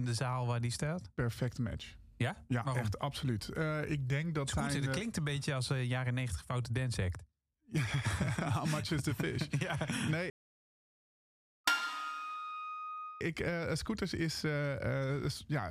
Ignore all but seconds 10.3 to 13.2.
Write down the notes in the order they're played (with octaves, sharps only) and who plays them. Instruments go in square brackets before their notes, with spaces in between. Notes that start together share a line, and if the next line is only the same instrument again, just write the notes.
[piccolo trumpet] D#6 [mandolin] F6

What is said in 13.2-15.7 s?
ik, Scooters is, is, ja,